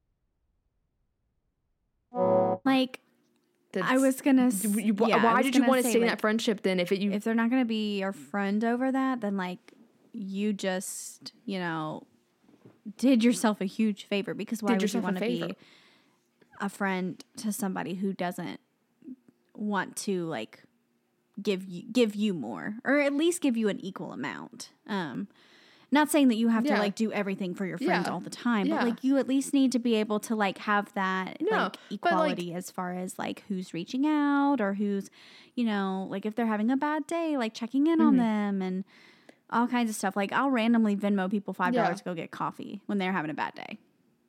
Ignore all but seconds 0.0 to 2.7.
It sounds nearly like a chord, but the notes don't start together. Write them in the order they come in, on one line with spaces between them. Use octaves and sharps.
B3 F#3 A2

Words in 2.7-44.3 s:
like I was gonna. s- you- yeah, why was did you want to stay in that friendship then if it you If they're not gonna be your friend over that, then like you just you know did yourself a huge favor because why Did would you want to be a friend to somebody who doesn't want to like give you give you more or at least give you an equal amount um not saying that you have Yeah. to like do everything for your friends Yeah. all the time but like you at least need to be able to like have that No, like but, like- equality as far as like who's reaching out or who's you know like if they're having a bad day like checking in Mm-hmm. on them and all kinds of stuff like i'll randomly venmo people five dollars to go get coffee when they're having a bad day